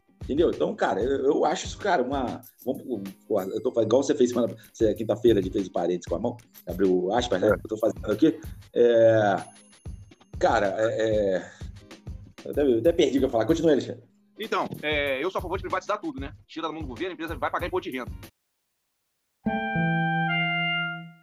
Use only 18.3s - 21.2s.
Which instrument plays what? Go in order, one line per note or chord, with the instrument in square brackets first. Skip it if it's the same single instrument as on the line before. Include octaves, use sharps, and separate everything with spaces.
[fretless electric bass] A3 [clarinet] G5
[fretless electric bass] E3
[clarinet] F5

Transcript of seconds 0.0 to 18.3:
Entendeu? Então, cara, eu, eu acho isso, cara, uma. Vamos, pô, eu tô fazendo, igual você fez semana, você, quinta-feira, de fez o parênteses com a mão, abriu aspas, né? Eu tô fazendo aqui. É, cara, é, é, eu até, eu até perdi o que eu ia falar. Continua, Alexandre. Então, é, eu sou a favor de privatizar tudo, né? Tira da mão do governo, a empresa vai pagar imposto de renda.